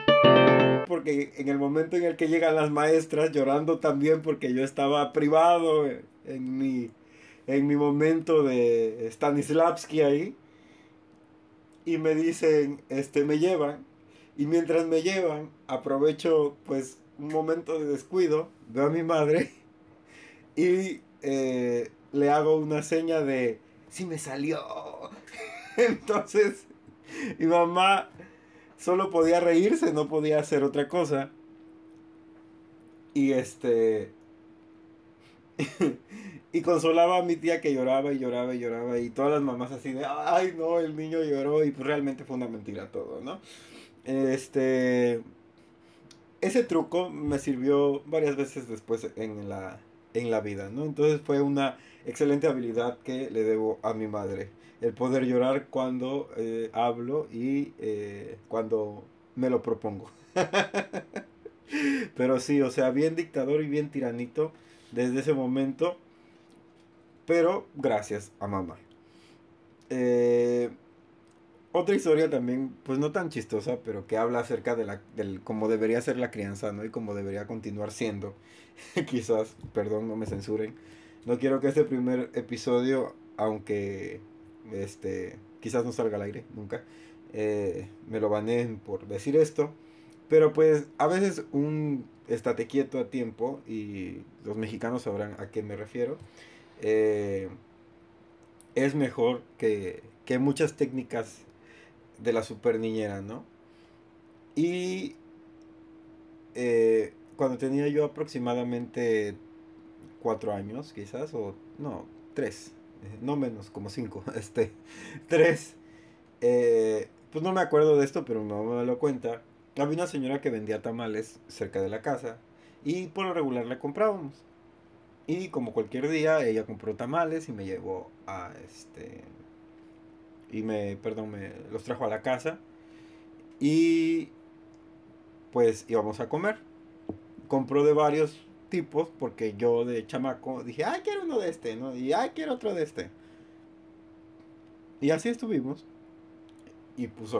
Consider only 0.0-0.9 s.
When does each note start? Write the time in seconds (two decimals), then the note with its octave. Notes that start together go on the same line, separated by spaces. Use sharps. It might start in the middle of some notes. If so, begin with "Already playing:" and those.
Already playing: A4
0.08 D5
0.24 C3 F3 A3 D5
0.36 C5
0.47 A4
0.60 A4